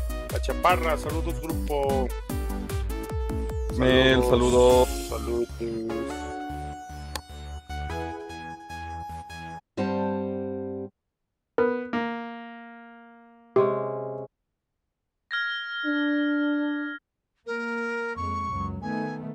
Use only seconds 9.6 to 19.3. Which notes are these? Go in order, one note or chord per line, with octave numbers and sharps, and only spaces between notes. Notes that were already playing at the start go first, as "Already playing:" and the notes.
G2 G3 C4 C5 F#5 A5
B3 A#4
A#3
C3 G#3 C#4 G4
F6 G#6 A#6
D4
A#3 A#4
F2 G#3 C#6
C#2 F#2 F#3
D#3 A3 B3 G#5